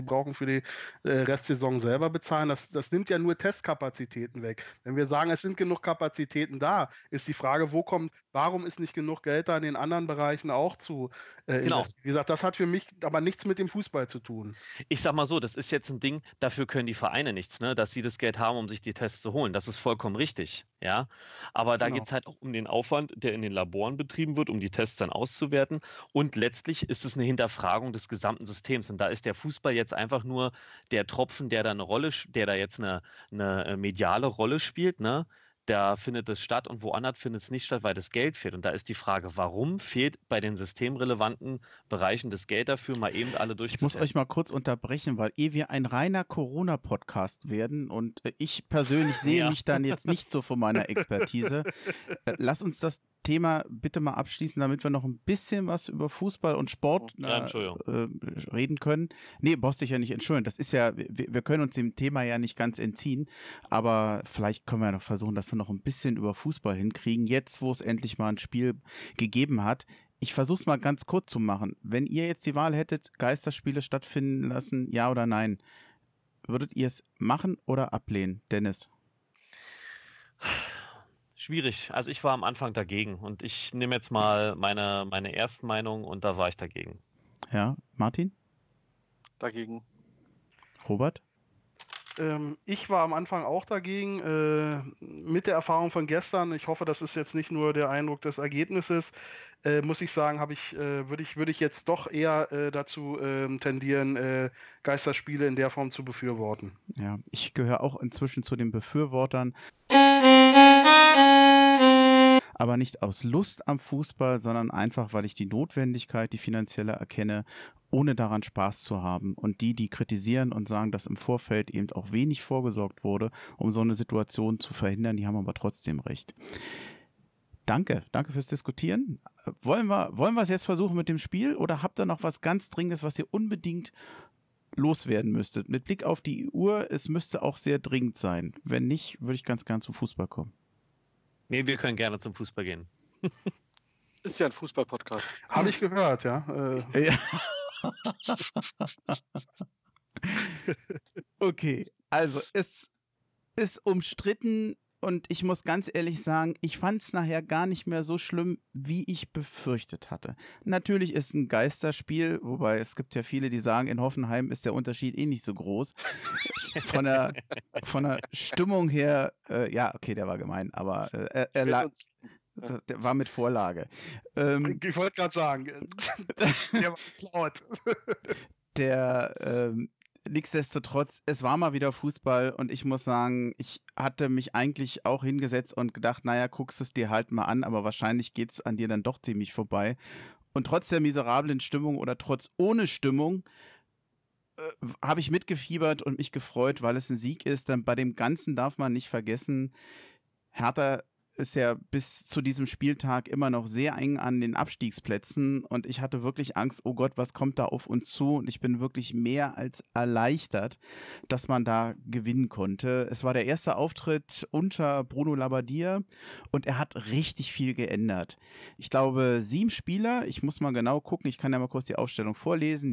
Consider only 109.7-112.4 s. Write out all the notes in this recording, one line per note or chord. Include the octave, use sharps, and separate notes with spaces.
C#4
C4
C#4
D#4
C#4
C4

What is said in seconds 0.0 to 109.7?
brauchen für die äh, Restsaison selber bezahlen. Das, das nimmt ja nur Testkapazitäten weg. Wenn wir sagen, es sind genug Kapazitäten da, ist die Frage, wo kommt, warum ist nicht genug Geld da in den anderen Bereichen auch zu äh, genau. Wie gesagt, das hat für mich aber nichts mit dem Fußball zu tun. Ich sag mal so, das ist jetzt ein Ding, dafür können die Vereine nichts, ne? dass sie das Geld haben, um sich die Tests zu holen. Das ist vollkommen richtig. Ja, aber da genau. geht es halt auch um den Aufwand, der in den Laboren betrieben wird, um die Tests dann auszuwerten. Und letztlich ist es eine Hinterfragung des gesamten Systems. Und da ist der Fußball jetzt einfach nur der Tropfen, der da eine Rolle, der da jetzt eine, eine äh, mediale Rolle spielt, ne? Da findet es statt und woanders findet es nicht statt, weil das Geld fehlt. Und da ist die Frage, warum fehlt bei den systemrelevanten Bereichen das Geld dafür, mal eben alle durchzuführen? Ich muss euch mal kurz unterbrechen, weil ehe wir ein reiner Corona-Podcast werden und äh, ich persönlich sehe ja. mich dann jetzt nicht so von meiner Expertise, äh, lass uns das Thema bitte mal abschließen, damit wir noch ein bisschen was über Fußball und Sport ja, äh, reden können. Nee, brauchst dich ja nicht entschuldigen. Das ist ja, wir, wir, können uns dem Thema ja nicht ganz entziehen, aber vielleicht können wir ja noch versuchen, dass wir noch ein bisschen über Fußball hinkriegen, jetzt wo es endlich mal ein Spiel gegeben hat. Ich versuche es mal ganz kurz zu machen. Wenn ihr jetzt die Wahl hättet, Geisterspiele stattfinden lassen, ja oder nein, würdet ihr es machen oder ablehnen, Dennis? Schwierig. Also ich war am Anfang dagegen und ich nehme jetzt mal meine, meine Erstmeinung und da war ich dagegen. Ja, Martin? Dagegen. Robert? Ähm, ich war am Anfang auch dagegen, äh, mit der Erfahrung von gestern. Ich hoffe, das ist jetzt nicht nur der Eindruck des Ergebnisses. Äh, muss ich sagen, habe ich, äh, würde ich, würde ich jetzt doch eher dazu ähm, tendieren, Geisterspiele in der Form zu befürworten. Ja, ich gehöre auch inzwischen zu den Befürwortern,